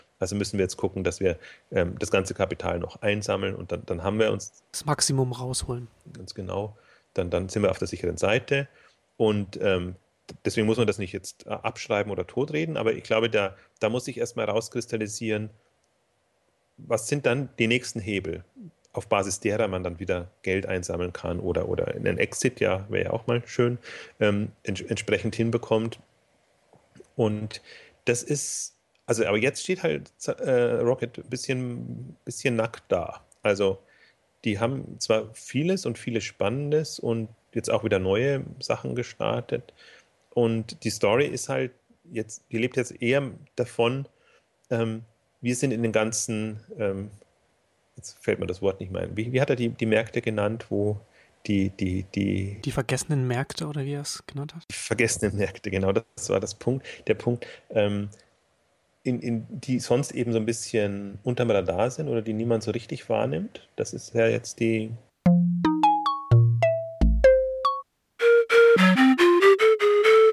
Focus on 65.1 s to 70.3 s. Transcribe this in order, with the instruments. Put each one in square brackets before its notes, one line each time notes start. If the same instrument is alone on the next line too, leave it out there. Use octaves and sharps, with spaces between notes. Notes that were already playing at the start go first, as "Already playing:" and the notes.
[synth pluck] F3
D#4
G#5
C#6
A#2
E5
A1
C5
C#6
[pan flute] A#4
A#4
F#3
C4
F4
G4
A4
G#4
A4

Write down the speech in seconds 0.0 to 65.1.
also müssen wir jetzt gucken, dass wir ähm, das ganze Kapital noch einsammeln und dann, dann haben wir uns das Maximum rausholen. Ganz genau. Dann, dann sind wir auf der sicheren Seite und ähm, deswegen muss man das nicht jetzt äh, abschreiben oder totreden, aber ich glaube, da, da muss sich erstmal rauskristallisieren, was sind dann die nächsten Hebel? auf Basis derer man dann wieder Geld einsammeln kann oder, oder einen Exit, ja, wäre ja auch mal schön, ähm, ents entsprechend hinbekommt. Und das ist, also, aber jetzt steht halt äh, Rocket ein bisschen, bisschen nackt da. Also, die haben zwar vieles und vieles Spannendes und jetzt auch wieder neue Sachen gestartet. Und die Story ist halt jetzt, die lebt jetzt eher davon, ähm, wir sind in den ganzen ähm, jetzt fällt mir das Wort nicht mehr ein. Wie, wie hat er die, die Märkte genannt, wo die, die, die. Die vergessenen Märkte oder wie er es genannt hat? Die vergessenen Märkte, genau, das war das Punkt, der Punkt, ähm, in, in, die sonst eben so ein bisschen unterm Radar sind oder die niemand so richtig wahrnimmt. Das ist ja jetzt die,